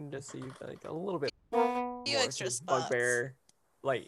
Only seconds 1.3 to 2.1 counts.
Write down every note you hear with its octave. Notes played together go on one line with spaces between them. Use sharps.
A#3 B3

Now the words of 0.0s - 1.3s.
can just see like a little bit